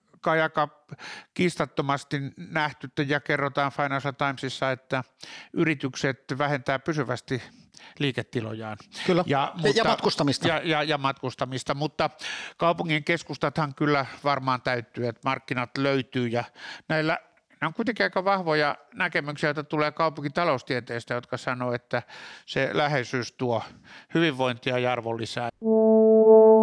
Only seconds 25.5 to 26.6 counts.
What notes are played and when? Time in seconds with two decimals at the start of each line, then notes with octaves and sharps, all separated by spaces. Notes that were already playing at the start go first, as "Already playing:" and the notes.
25.64 A3
26.24 A3